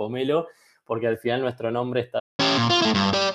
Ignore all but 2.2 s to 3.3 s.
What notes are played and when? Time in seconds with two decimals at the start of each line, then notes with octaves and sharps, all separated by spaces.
2.40 C#4 G4
2.57 A#2
2.70 F4
2.82 A3 E4
2.94 G2
3.13 G4 D5